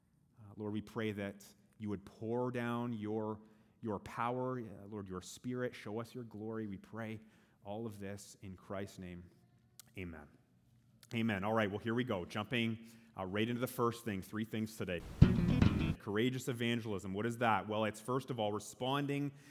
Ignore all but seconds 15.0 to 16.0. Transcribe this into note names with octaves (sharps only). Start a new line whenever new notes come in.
E2 A#2 F#3
D#1 F3
D#1 A3 B3
E2 G#2 D3 F#3
G1 E2 E3